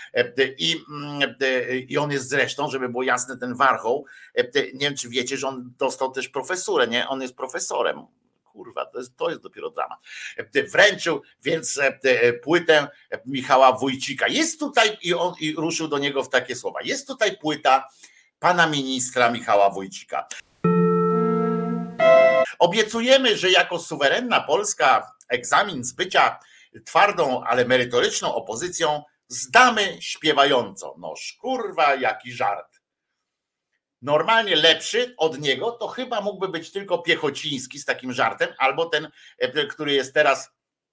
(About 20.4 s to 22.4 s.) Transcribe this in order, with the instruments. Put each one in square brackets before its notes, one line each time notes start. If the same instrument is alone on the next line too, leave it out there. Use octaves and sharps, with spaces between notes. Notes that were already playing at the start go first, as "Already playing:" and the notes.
[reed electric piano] F3 [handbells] A4
[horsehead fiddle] A#3
[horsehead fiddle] C5 E5 [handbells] F5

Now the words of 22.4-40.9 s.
Obiecujemy, że jako suwerenna Polska egzamin z bycia twardą, ale merytoryczną opozycją zdamy śpiewająco. No kurwa, jaki żart. Normalnie lepszy od niego to chyba mógłby być tylko Piechociński z takim żartem, albo ten, e, który jest teraz